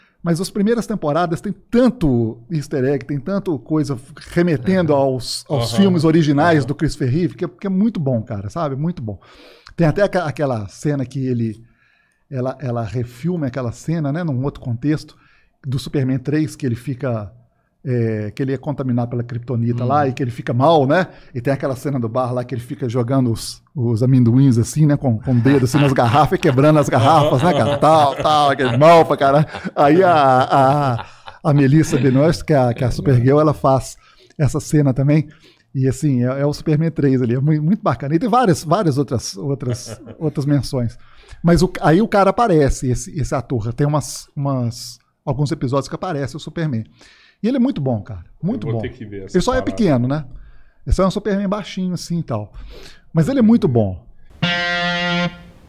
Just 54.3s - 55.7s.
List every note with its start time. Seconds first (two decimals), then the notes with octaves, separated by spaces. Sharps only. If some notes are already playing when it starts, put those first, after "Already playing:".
54.43 F3